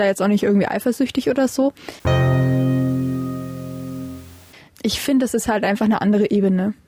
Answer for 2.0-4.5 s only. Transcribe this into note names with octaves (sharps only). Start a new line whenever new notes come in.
F2 C3 D#5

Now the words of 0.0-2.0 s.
jetzt auch nicht irgendwie eifersüchtig oder so.